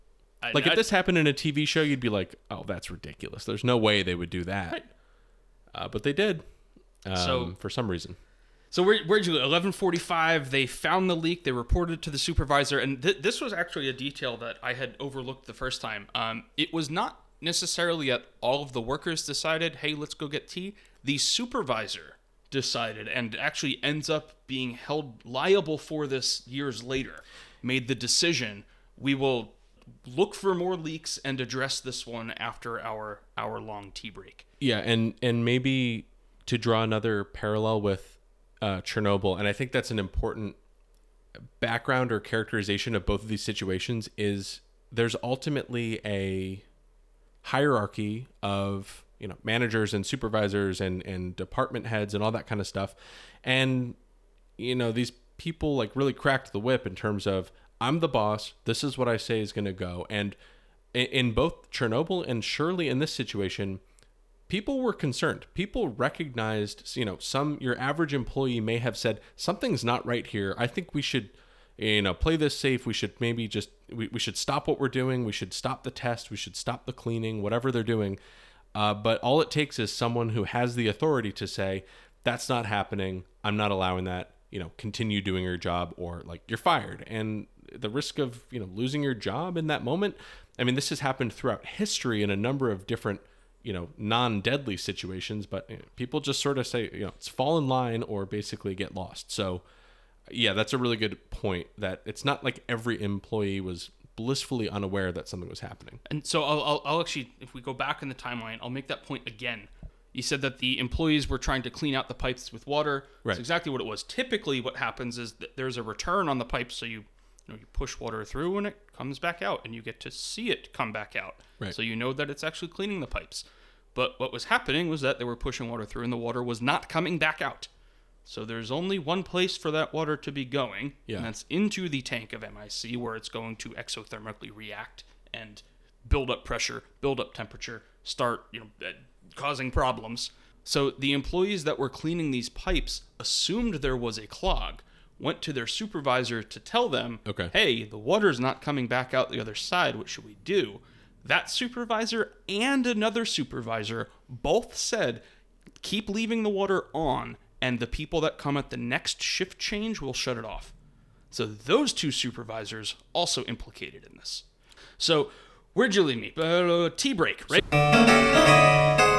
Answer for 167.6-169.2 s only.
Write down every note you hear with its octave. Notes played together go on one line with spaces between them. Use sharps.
D3
A3 A#3 C#4
C#4 F#4 G4 A4 C#5
C#4 D#4 E4
D3 C#5 D#5 B5 D#6
G#4 C5 F#5